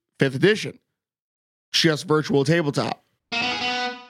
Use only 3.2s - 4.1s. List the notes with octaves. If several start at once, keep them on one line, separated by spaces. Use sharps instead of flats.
A#3
B3
G#4
B3